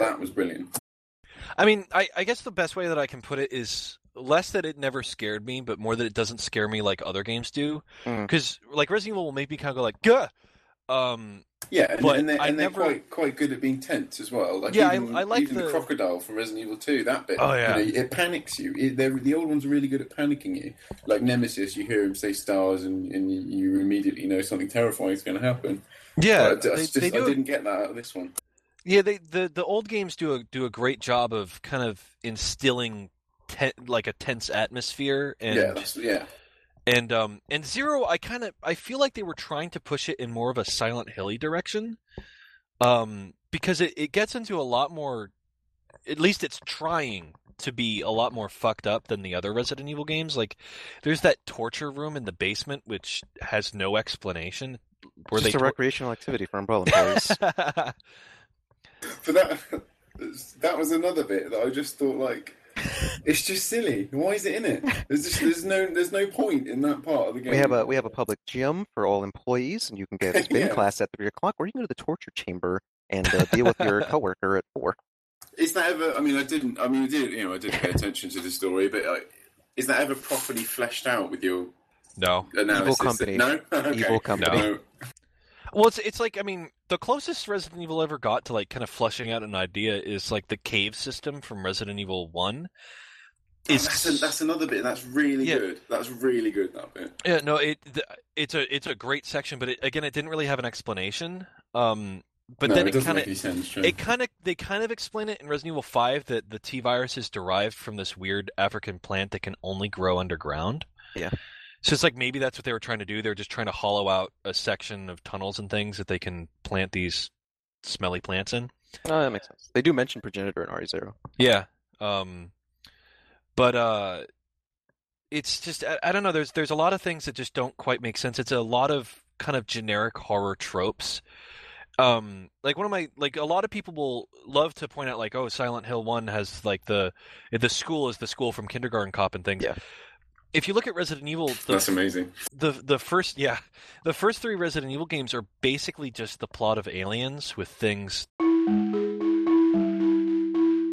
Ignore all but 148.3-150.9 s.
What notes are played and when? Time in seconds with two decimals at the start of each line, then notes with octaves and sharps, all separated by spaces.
148.40 E4
148.67 G#3
148.93 G#4
149.21 E4
149.47 E4
149.74 G3
150.00 E4
150.27 E4
150.54 E4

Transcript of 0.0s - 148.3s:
that was brilliant. I mean, I, I guess the best way that I can put it is less that it never scared me, but more that it doesn't scare me like other games do. Mm. Because like Resident Evil will make me kind of go like, "Gah!" Um, Yeah, and, But and they're, and they're never- quite quite good at being tense as well. Like Yeah, I- even, I like even the... the- crocodile from Resident Evil Two. That bit, Oh, yeah. you know, it panics you. It, the old ones are really good at panicking you. Like Nemesis, you hear him say stars, and, and you, you immediately know something terrifying is going to happen. yeah, But I, I they, they do I a- didn't get that out of this one. Yeah, they the the old games do a do a great job of kind of instilling ten, like a tense atmosphere and yeah, that's, yeah. And um and Zero I kind of I feel like they were trying to push it in more of a Silent Hilly direction. Um because it, it gets into a lot more at least it's trying to be a lot more fucked up than the other Resident Evil games. Like there's that torture room in the basement which has no explanation where just they a recreational activity for Umbrella employees. But that that was another bit that I just thought like. It's just silly. Why is it in it? There's just there's no there's no point in that part of the game. we have a we have a public gym for all employees, and you can get a spin Yeah. class at three o'clock, or you can go to the torture chamber and uh, deal with your coworker at four. Is that ever? I mean, I didn't. I mean, I did. You know, I did pay attention to the story, but uh, is that ever properly fleshed out with your no. analysis? company. No. Okay. Evil company. No. Well, it's it's like I mean, the closest Resident Evil ever got to like kind of fleshing out an idea is like the cave system from Resident Evil One. Is that's, a, that's another bit. That's really Yeah. good. That's really good. That bit. yeah, no, it the, it's a it's a great section, but it, again, it didn't really have an explanation. Um, but no, then it it kind of any sense. True. it kind of they kind of explain it in Resident Evil Five that the T virus is derived from this weird African plant that can only grow underground. Yeah. So it's like maybe that's what they were trying to do. They're just trying to hollow out a section of tunnels and things that they can plant these smelly plants in. Oh, that makes sense. They do mention progenitor in RE zero. Yeah. Um, but uh, it's just I, I don't know. There's there's a lot of things that just don't quite make sense. It's a lot of kind of generic horror tropes. Um, like one of my like a lot of people will love to point out like oh Silent Hill One has like the the school is the school from Kindergarten Cop and things. Yeah. If you look at Resident Evil, the, That's amazing. the the first yeah the first three Resident Evil games are basically just the plot of aliens with things